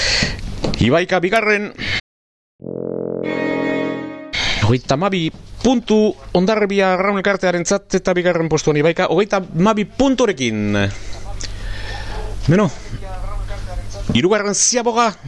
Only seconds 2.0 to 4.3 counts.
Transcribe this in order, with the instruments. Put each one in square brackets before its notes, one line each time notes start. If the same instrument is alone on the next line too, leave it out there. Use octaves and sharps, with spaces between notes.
[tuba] F1
[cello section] C#4 D#4 D#5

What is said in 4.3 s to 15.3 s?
hogeita mabi puntu ondarribia arraun elkartearen zat eta bigarren postuan Ibaika hogeita mabi puntorekin Beno, Irugarren ziaboga